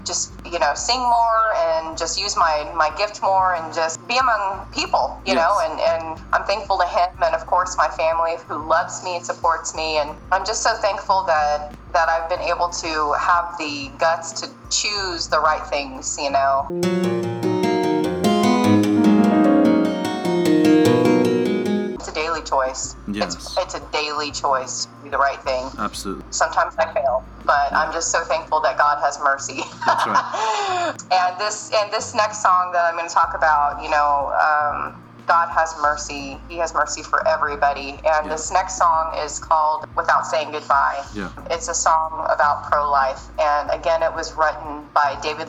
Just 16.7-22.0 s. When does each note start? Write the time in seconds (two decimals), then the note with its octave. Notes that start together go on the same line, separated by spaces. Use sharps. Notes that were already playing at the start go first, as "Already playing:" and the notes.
Already playing: F3
16.83 F#3
17.04 A#2
17.23 A#2
17.43 F#3 D#4
17.63 A#3
17.83 D#3
18.04 F2
18.24 G#3 F4
18.43 B3
18.64 G#2
18.83 G#2
18.96 A#3
19.04 F#3 G#3
19.17 A#3
19.24 B2
19.31 D#4
19.44 G#2 C#4
19.64 F#3 A#3
19.85 D#4
20.05 F#4
20.24 F3 D#4
20.45 D#3
20.65 A#3
20.85 B2
21.05 F#3 A#3
21.25 A#3
21.45 G#3
21.65 G#3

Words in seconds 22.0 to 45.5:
it's a daily choice Yes. it's, it's a daily choice to do the right thing Absolutely. sometimes I fail, but I'm just so thankful that God has mercy. That's right. and this and this next song that I'm going to talk about, you know, um, God has mercy. He has mercy for everybody. And this next song is called "Without Saying Goodbye." Yeah. It's a song about pro-life, and again, it was written by David